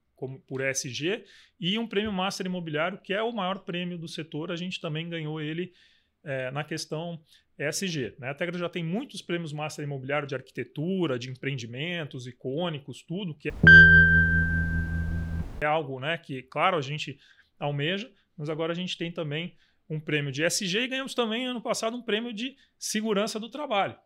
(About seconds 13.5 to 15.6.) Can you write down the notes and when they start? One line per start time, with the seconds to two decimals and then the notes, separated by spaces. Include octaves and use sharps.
13.64 E2 G6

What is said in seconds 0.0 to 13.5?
como por ESG, e um prêmio Master Imobiliário, que é o maior prêmio do setor. A gente também ganhou ele é, na questão ESG. Né? A Tegra já tem muitos prêmios Master Imobiliário de arquitetura, de empreendimentos icônicos, tudo, que